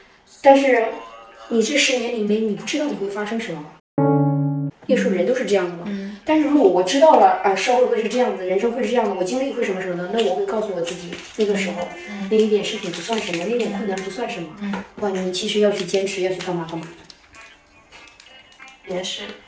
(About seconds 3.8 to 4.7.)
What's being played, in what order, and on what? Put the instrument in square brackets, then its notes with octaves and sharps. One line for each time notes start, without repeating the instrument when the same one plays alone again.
[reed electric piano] D3 C#4